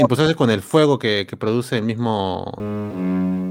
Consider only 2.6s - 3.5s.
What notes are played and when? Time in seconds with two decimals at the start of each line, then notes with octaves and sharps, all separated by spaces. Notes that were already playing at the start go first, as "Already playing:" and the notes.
Already playing: G#2
2.95 F#2